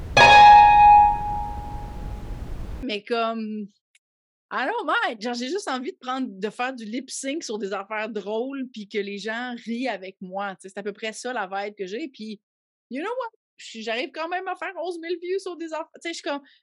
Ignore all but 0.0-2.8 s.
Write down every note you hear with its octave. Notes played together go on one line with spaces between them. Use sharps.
G#5 A#5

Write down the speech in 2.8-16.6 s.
mais comme, I don't. Genre, j'ai juste envie de prendre, de faire du lip sync sur des affaires drôles, puis que les gens rient avec moi. Tu sais, c'est à peu près ça la vibe que j'ai. Puis, you know what? J'arrive quand même à faire 11 000 views sur des affaires. Tu sais, je suis comme,